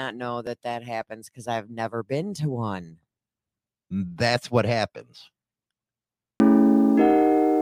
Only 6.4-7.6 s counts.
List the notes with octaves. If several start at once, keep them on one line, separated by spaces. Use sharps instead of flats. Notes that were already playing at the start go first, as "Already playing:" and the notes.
Already playing: A3 C#4 E4 G#4
D#4 G4 A#4 D#5 F#5